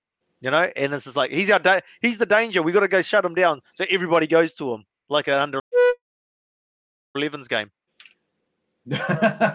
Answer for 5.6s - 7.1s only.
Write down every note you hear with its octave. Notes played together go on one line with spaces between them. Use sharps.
B4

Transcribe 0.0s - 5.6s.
You know, and it's just like he's our da- he's the danger. We got to go shut him down, so everybody goes to him like an under